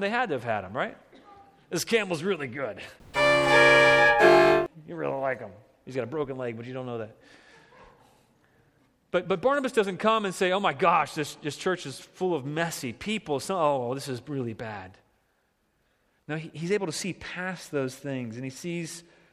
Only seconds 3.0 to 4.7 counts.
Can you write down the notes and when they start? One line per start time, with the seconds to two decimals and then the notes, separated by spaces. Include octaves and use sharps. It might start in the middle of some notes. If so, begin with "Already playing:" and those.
3.15 C#3 F3 D5
3.46 A#4 D5 G#5
4.20 D3 G3 A3 F4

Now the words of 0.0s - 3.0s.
They had to have had them, right? This camel's really good.